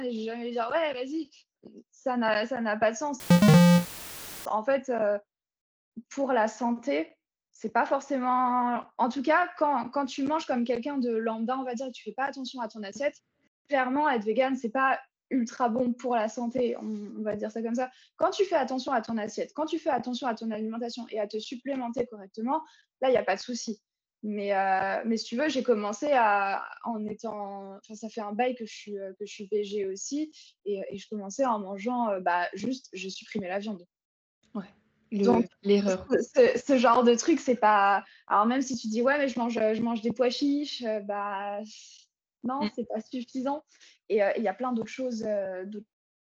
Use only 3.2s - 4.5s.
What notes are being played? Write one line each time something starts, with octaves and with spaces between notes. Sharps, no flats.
F3
G#3
D#3
F3